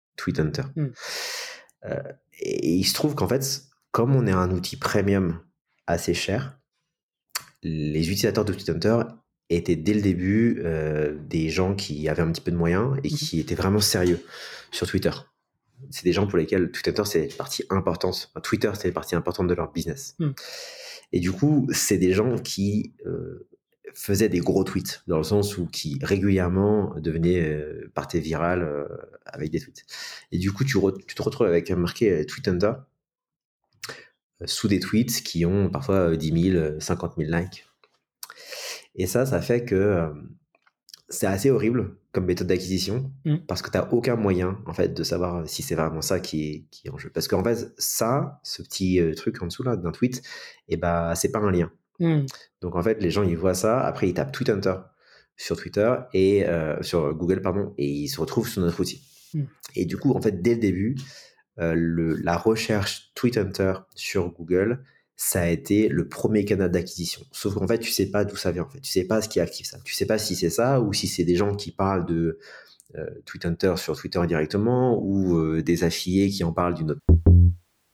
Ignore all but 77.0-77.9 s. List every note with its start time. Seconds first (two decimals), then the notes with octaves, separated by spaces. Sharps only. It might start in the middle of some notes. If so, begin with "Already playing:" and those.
77.09 E2
77.26 F2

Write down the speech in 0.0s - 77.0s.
TweetHunter. Mm. Euh, et il se trouve qu'en fait, comme on est un outil premium assez cher, les utilisateurs de TweetHunter étaient dès le début euh, des gens qui avaient un petit peu de moyens et qui étaient vraiment sérieux sur Twitter. C'est des gens pour lesquels TweetHunter c'est une partie importante. Enfin, Twitter c'est une partie importante de leur business. Mm. Et du coup, c'est des gens qui euh, faisaient des gros tweets dans le sens où qui régulièrement devenaient euh, partaient virales euh, avec des tweets. Et du coup, tu, re- tu te retrouves avec un marqué euh, TweetHunter euh, sous des tweets qui ont parfois euh, 10 000, euh, 50 000 likes. Et ça, ça fait que euh, c'est assez horrible comme méthode d'acquisition Mm. parce que tu n'as aucun moyen en fait de savoir si c'est vraiment ça qui est, qui est en jeu. Parce qu'en fait, ça, ce petit euh, truc en dessous là d'un tweet, et bah c'est pas un lien. Hmm. Donc en fait, les gens ils voient ça, après ils tapent Tweet Hunter sur Twitter et euh, sur Google pardon et ils se retrouvent sur notre outil. Mm. Et du coup, en fait, dès le début, euh, le, la recherche Tweet Hunter sur Google, ça a été le premier canal d'acquisition. Sauf qu'en fait, tu sais pas d'où ça vient. En fait, tu sais pas ce qui active ça. Tu sais pas si c'est ça ou si c'est des gens qui parlent de euh, Tweet Hunter sur Twitter directement ou euh, des affiliés qui en parlent d'une autre